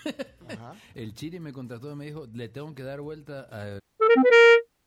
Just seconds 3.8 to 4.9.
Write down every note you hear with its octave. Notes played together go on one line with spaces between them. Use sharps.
A4
A#4
C4
B4
A#4